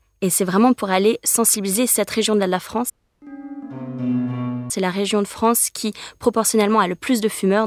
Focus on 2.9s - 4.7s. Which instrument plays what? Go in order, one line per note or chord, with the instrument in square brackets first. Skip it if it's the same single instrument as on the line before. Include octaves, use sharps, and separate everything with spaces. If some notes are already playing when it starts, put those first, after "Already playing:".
[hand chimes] D4
C#4
C4
A#3
[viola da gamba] C3 [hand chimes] B3
[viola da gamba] B2 [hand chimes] B3
[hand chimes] A#3
[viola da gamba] B2 [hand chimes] B3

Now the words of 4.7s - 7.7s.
C'est la région de France qui, proportionnellement, a le plus de fumeurs.